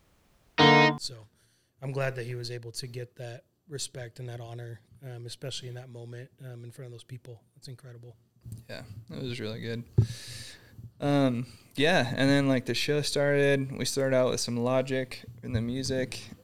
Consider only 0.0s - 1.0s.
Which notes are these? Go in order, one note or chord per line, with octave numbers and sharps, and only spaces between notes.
D3 A#3 D#4